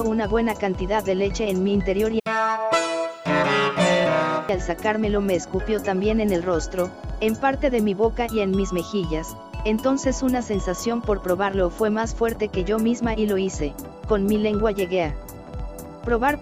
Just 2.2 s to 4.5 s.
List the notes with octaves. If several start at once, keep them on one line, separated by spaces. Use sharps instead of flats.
A3
E4 B4 E5
F2 D3
C#3 G3
F#2 F3 D5
B2 D#3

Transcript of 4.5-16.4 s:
al sacármelo me escupió también en el rostro, en parte de mi boca y en mis mejillas, entonces una sensación por probarlo fue más fuerte que yo misma y lo hice, con mi lengua llegué a probar